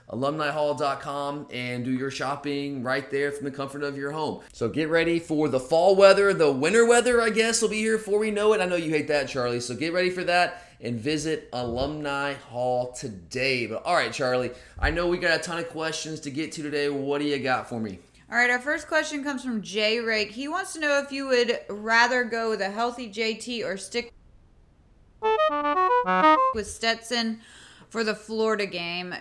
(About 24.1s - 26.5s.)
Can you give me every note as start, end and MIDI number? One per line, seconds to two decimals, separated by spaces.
25.24 25.33 69
25.38 25.50 75
25.50 25.60 62
25.63 25.72 62
25.75 25.88 66
25.89 26.00 71
26.07 26.20 54
26.22 26.33 63
26.37 26.49 72